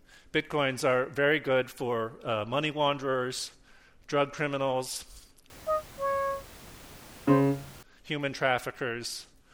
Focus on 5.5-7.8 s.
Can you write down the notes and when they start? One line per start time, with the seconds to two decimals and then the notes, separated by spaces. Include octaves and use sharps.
5.67 D#5
5.99 C#5
7.27 C#3 C5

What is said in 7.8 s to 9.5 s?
human traffickers,